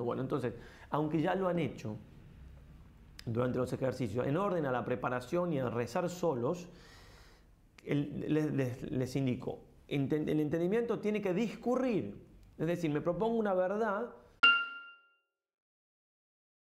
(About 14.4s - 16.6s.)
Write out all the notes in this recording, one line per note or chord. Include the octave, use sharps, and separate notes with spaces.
F6 F7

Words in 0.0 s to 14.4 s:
Bueno, entonces, aunque ya lo han hecho durante los ejercicios, en orden a la preparación y a rezar solos, les, indico, el entendimiento tiene que discurrir. Es decir, me propongo una verdad